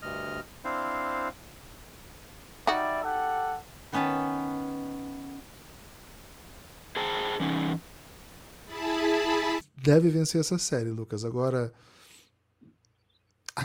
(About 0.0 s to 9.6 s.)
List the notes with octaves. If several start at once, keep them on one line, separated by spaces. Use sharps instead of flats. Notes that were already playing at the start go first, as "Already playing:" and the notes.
D2 G2 D#5 F6
C4 D4 E4 C5 F5
G3 D#4 F#4 D5 E5
G4 A4 F#5
D#3 B3 C#4 B4 A5
G#4 C5 G5 A5 A#5
E3 C#4 D#4
E4 G#4 A5 B5